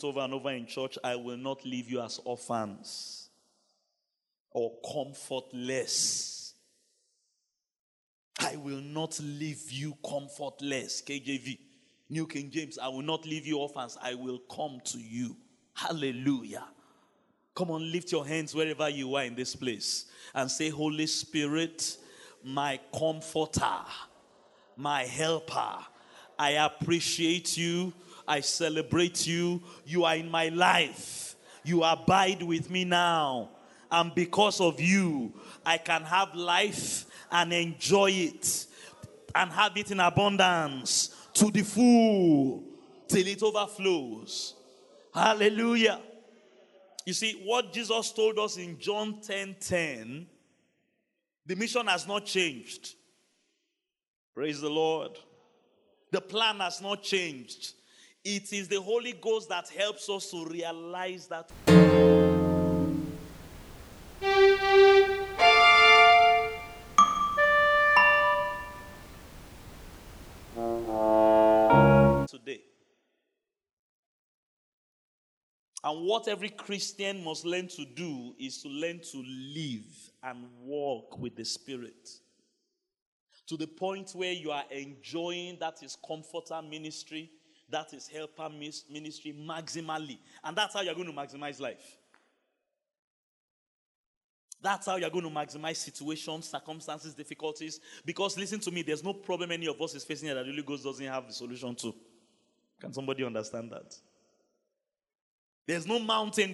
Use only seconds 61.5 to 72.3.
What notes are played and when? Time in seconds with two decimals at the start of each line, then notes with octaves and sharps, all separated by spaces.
61.67 F2 D#3 C#4 D#4 A4 C5
64.20 G4
64.59 G4
65.38 A4 F5 D6
66.98 D6
67.38 D5
67.97 B5
70.54 A#2
70.85 A2
71.70 C#2 C#4 A#4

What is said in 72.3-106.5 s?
today. And what every Christian must learn to do is to learn to live and walk with the Spirit. To the point where you are enjoying that is comforter ministry, that is helper ministry maximally. And that's how you're going to maximize life. That's how you're going to maximize situations, circumstances, difficulties. Because listen to me, there's no problem any of us is facing that the Holy Ghost doesn't have the solution to. Can somebody understand that? There's no mountain